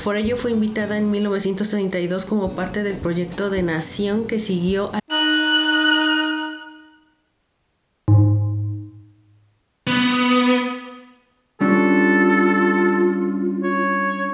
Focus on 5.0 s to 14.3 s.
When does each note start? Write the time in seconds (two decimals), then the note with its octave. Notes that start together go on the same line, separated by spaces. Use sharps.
5.11 D#4 F#6
8.08 G#2
9.87 B3
11.61 G3 C#4 D4 F4 A4
13.63 C#5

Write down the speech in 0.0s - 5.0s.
Por ello fue invitada en 1932 como parte del proyecto de nación que siguió a